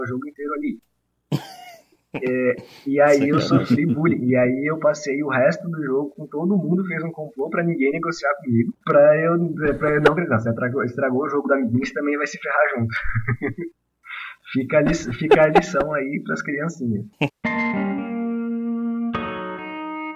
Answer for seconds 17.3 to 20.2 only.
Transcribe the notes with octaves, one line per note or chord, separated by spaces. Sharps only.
A#3 D#5 A5 C6
G3 C#4
A#3
F#3 D#4 A4 C#5 D#6
D#4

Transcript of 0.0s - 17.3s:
o jogo inteiro ali. É, e aí eu sofri bullying. E aí eu passei o resto do jogo com todo mundo fez um complô para ninguém negociar comigo. Pra eu, pra eu não. Você estragou, estragou o jogo da amiguinha, você também vai se ferrar junto. Fica a, lição, fica a lição aí para as criancinhas.